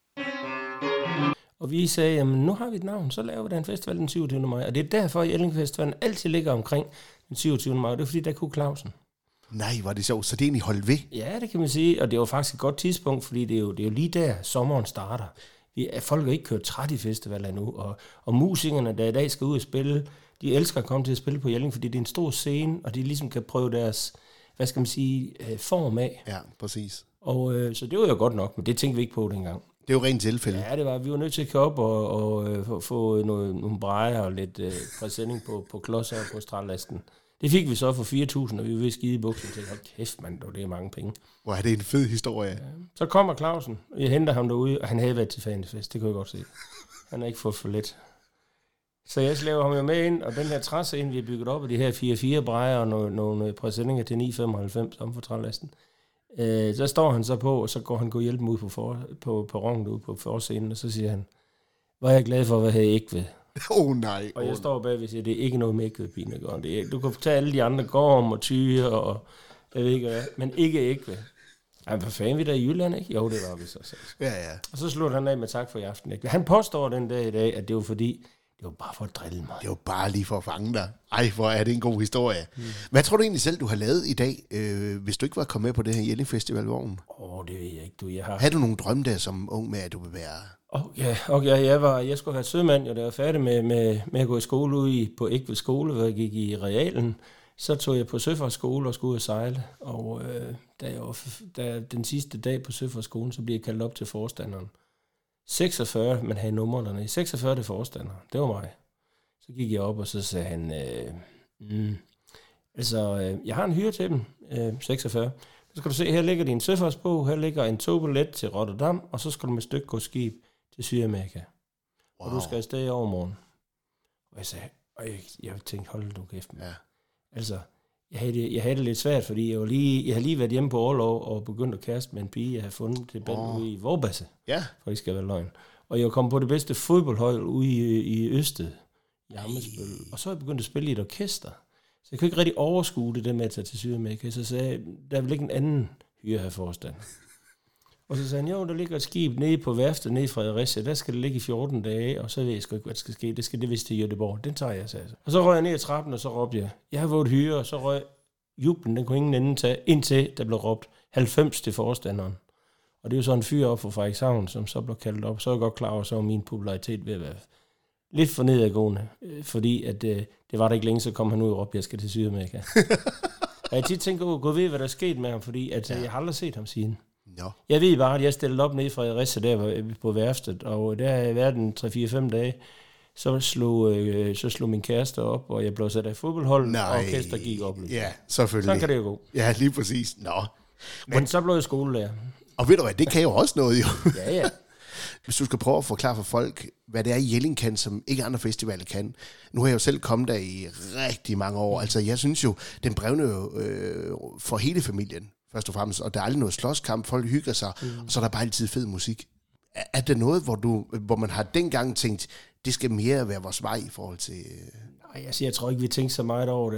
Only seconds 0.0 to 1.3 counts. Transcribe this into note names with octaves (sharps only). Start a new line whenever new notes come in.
C4 C#4
C3
C#4 G#4 A#4
C3 E3
C#3 E3 C4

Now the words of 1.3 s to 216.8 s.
og vi sagde, jamen nu har vi et navn, så laver vi da en festival den 27. maj. Og det er derfor, at Jelling Festivalen altid ligger omkring den 27. maj. Det er fordi, der kunne Clausen. Nej, var det sjovt. Så det er egentlig holdt ved. Ja, det kan man sige, og det var faktisk et godt tidspunkt, fordi det er jo, det er jo lige der, sommeren starter. Er- folk har ikke kørt træt i festivaler endnu, og, og musikerne, der i dag skal ud og spille, de elsker at komme til at spille på Jelling, fordi det er en stor scene, og de ligesom kan prøve deres, hvad skal man sige, øh, form af. Ja, præcis. Og øh, så det var jo godt nok, men det tænkte vi ikke på dengang. Det er jo rent tilfælde. Ja, det var, vi var nødt til at køre op og, og øh, få, noget, nogle brejer og lidt øh, præsending på, på klodser på strandlasten. Det fik vi så for 4.000, og vi var ved skide i buksen. Jeg tænkte, hold kæft mand, det er mange penge. Hvor er det en fed historie. Så kommer Clausen, og jeg henter ham derude, og han havde været til Fanefest, det kunne jeg godt se. Han har ikke fået for lidt. Så jeg slæver ham jo med ind, og den her træscene, vi har bygget op, og de her 4-4 brejer og nogle, nogle præsendinger til 9,95 om for trælasten. Øh, så står han så på, og så går han gå hjælpe ud på, for, på perronen ude på forscenen, og så siger han, hvor er jeg glad for at være her i Ægved. Åh oh, nej. Og jeg står bagved og siger, det er ikke noget med Ægved, Pinegården. Det er, du kan tage alle de andre Gorm og Tyre og jeg ved ikke hvad, men ikke Ægved. Ej, hvad fanden vi der i Jylland, ikke? Jo, det var vi så. så. Ja, ja. Og så slutter han af med tak for i aften. Ikke? Han påstår den dag i dag, at det var fordi, det var bare for at drille mig. Det var bare lige for at fange dig. Ej, hvor er det en god historie. Mm. Hvad tror du egentlig selv, du har lavet i dag, øh, hvis du ikke var kommet med på det her Jelling Festival-vogn? Åh, oh, det ved jeg ikke, du. Jeg har... Havde du nogle drømme der som ung med, at du vil være... Okay, okay, jeg, var, jeg skulle have sømand, og da jeg var færdig med, med, med at gå i skole ude i, på Ægve skole, hvor jeg gik i realen, så tog jeg på søfartsskole og skulle ud og sejle. Og øh, da jeg var, da den sidste dag på søfartsskolen, så blev jeg kaldt op til forstanderen. 46, man havde numrene i 46 det forstander. Det var mig. Så gik jeg op, og så sagde han, øh, mm, altså, øh, jeg har en hyre til dem, øh, 46. Så skal du se, her ligger din søfartsbog, her ligger en togbillet til Rotterdam, og så skal du med stykke gå skib til Sydamerika. Wow. Og du skal afsted i overmorgen. Og jeg sagde, og jeg, jeg tænkte, hold nu kæft. Ja. Altså, jeg havde, det, jeg havde det lidt svært, fordi jeg, var lige, jeg havde lige været hjemme på overlov og begyndt at kæreste med en pige, jeg havde fundet til band Åh. ude i Vorbasse, Ja, for det skal være løgn. Og jeg kom på det bedste fodboldhold ude i, i Østed, i Amesbøl. Og så er jeg begyndt at spille i et orkester. Så jeg kunne ikke rigtig overskue det der med at tage til Sydamerika. Så sagde jeg, der er vel ikke en anden hyre her forstand. Og så sagde han, jo, der ligger et skib nede på værftet nede i Fredericia, der skal det ligge i 14 dage, og så ved jeg sgu ikke, hvad der skal ske. Det skal det vist til Göteborg. Den tager jeg, sagde jeg så. Og så røg jeg ned ad trappen, og så råbte jeg, jeg har fået hyre, og så røg jublen, den kunne ingen ende tage, indtil der blev råbt 90 til forstanderen. Og det er jo sådan en fyr op fra Frederikshavn, som så blev kaldt op. Så er jeg godt klar over, så min popularitet ved at være lidt for nedadgående, øh, fordi at, øh, det var der ikke længe, så kom han ud og råbte, jeg skal til Sydamerika. og jeg tit tænker, gå ved, hvad der er sket med ham, fordi at, ja. jeg har aldrig set ham siden. Nå. Jeg ved bare, at jeg stillede op nede i Fredericia, der på værftet, og der har jeg været en 3-4-5 dage. Så slog, øh, så slog min kæreste op, og jeg blev sat af fodboldhold, og Nej. orkester gik op. Ja, selvfølgelig. Sådan kan det jo gå. Ja, lige præcis. Nå. Men så blev jeg skolelærer. Og ved du hvad, det kan jo også noget jo. Ja, ja. Hvis du skal prøve at forklare for folk, hvad det er, Jelling kan, som ikke andre festivaler kan. Nu har jeg jo selv kommet der i rigtig mange år. Altså, jeg synes jo, den brevne jo øh, for hele familien, først og fremmest. Og der er aldrig noget slåskamp, folk hygger sig, mm. og så er der bare altid fed musik. Er, er det noget, hvor, du, hvor man har dengang tænkt, det skal mere være vores vej i forhold til... Øh, Ej, altså, jeg tror ikke, vi tænkte så meget over det.